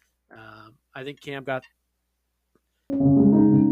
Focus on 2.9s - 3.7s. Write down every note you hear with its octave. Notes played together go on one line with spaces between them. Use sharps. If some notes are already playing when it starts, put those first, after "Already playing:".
Already playing: C#4
C#3
G#3
D#4
C#3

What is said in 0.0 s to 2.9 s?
Um, I think Cam got.